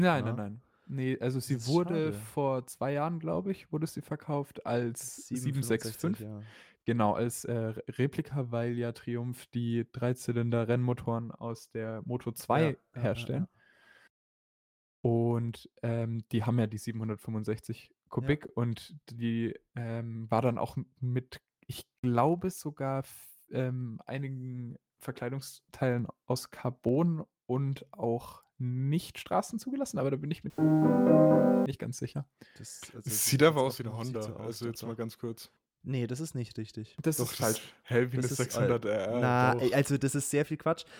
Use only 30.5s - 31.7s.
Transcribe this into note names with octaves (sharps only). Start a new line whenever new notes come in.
D#3
G3 B3
D#3 C5 D#5
G3 B3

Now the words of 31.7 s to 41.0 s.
nicht ganz sicher. Das, also, das sieht aber aus wie eine Honda. so also jetzt mal ganz kurz. Nee, das ist nicht richtig. Das Doch, ist falsch. hell wie eine Das ist, 600 äh, R. Na, doch. also das ist sehr viel Quatsch.